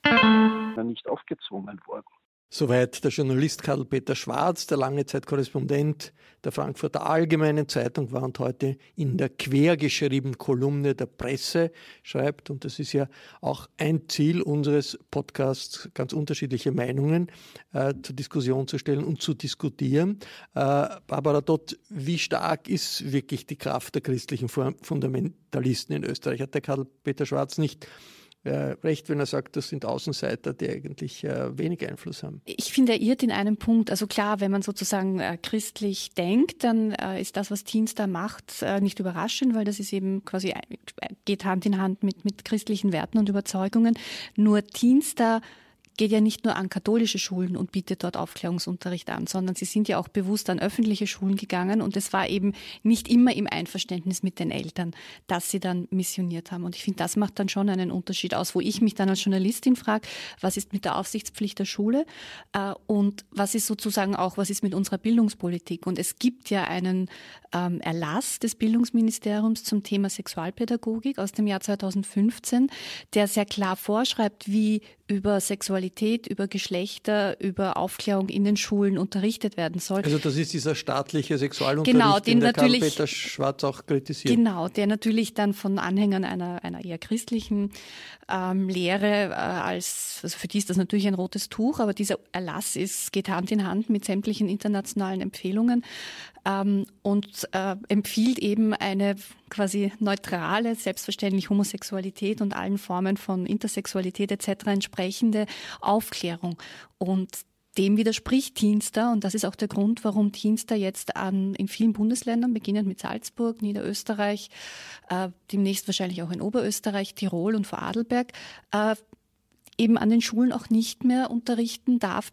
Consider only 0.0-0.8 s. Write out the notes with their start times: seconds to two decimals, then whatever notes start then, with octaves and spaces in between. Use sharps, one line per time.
0.05 D4
0.11 A#3
0.17 C5
0.23 A3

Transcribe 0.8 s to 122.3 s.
ja nicht aufgezwungen worden. Soweit der Journalist Karl-Peter Schwarz, der lange Zeit Korrespondent der Frankfurter Allgemeinen Zeitung war und heute in der quergeschriebenen Kolumne der Presse schreibt. Und das ist ja auch ein Ziel unseres Podcasts, ganz unterschiedliche Meinungen äh, zur Diskussion zu stellen und zu diskutieren. Äh, Barbara Dott, wie stark ist wirklich die Kraft der christlichen Fundamentalisten in Österreich? Hat der Karl-Peter Schwarz nicht recht, wenn er sagt, das sind Außenseiter, die eigentlich äh, wenig Einfluss haben. Ich finde, er irrt in einem Punkt. Also klar, wenn man sozusagen äh, christlich denkt, dann äh, ist das, was Teens da macht, äh, nicht überraschend, weil das ist eben quasi, äh, geht Hand in Hand mit, mit christlichen Werten und Überzeugungen. Nur Teens da geht ja nicht nur an katholische Schulen und bietet dort Aufklärungsunterricht an, sondern sie sind ja auch bewusst an öffentliche Schulen gegangen und es war eben nicht immer im Einverständnis mit den Eltern, dass sie dann missioniert haben. Und ich finde, das macht dann schon einen Unterschied aus, wo ich mich dann als Journalistin frage, was ist mit der Aufsichtspflicht der Schule äh, und was ist sozusagen auch, was ist mit unserer Bildungspolitik? Und es gibt ja einen ähm, Erlass des Bildungsministeriums zum Thema Sexualpädagogik aus dem Jahr 2015, der sehr klar vorschreibt, wie über Sexualität, über Geschlechter, über Aufklärung in den Schulen unterrichtet werden soll. Also das ist dieser staatliche Sexualunterricht, genau, den, den der natürlich, Karl-Peter Schwarz auch kritisiert. Genau, der natürlich dann von Anhängern einer, einer eher christlichen ähm, Lehre äh, als, also für die ist das natürlich ein rotes Tuch, aber dieser Erlass ist, geht Hand in Hand mit sämtlichen internationalen Empfehlungen ähm, und äh, empfiehlt eben eine quasi neutrale, selbstverständlich Homosexualität und allen Formen von Intersexualität etc. entsprechende Aufklärung. Und dem widerspricht Teamster und das ist auch der Grund, warum Teamster jetzt an, in vielen Bundesländern, beginnend mit Salzburg, Niederösterreich, äh, demnächst wahrscheinlich auch in Oberösterreich, Tirol und Vorarlberg, äh, eben an den Schulen auch nicht mehr unterrichten darf,